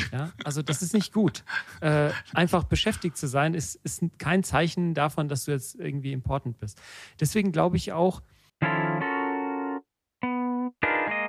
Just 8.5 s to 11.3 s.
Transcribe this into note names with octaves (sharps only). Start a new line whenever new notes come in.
D#3 F3 C#4 E4 F4 A4
C#4 F4 F#4 A4 A#4
B3
D4 D#4 F4 G#4 A#4 B4
G#3 A#3 D#5